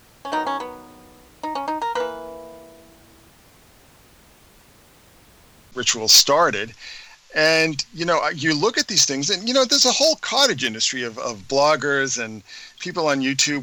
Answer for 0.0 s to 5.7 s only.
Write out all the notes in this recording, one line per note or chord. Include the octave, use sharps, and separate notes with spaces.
C#4
D#3 F#3 B3 D#4
C#4
B3
D#4
C#4
D#4
A#4
E3 A#3 B4